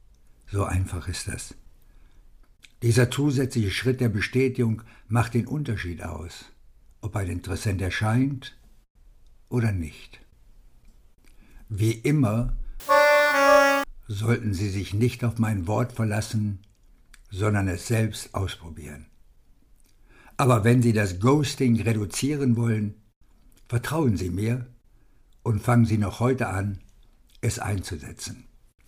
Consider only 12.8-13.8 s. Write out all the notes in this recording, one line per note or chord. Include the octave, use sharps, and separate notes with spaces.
D4 C#5
D5
C#4
D5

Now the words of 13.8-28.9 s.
sollten Sie sich nicht auf mein Wort verlassen, sondern es selbst ausprobieren. Aber wenn Sie das Ghosting reduzieren wollen, vertrauen Sie mir und fangen Sie noch heute an, es einzusetzen.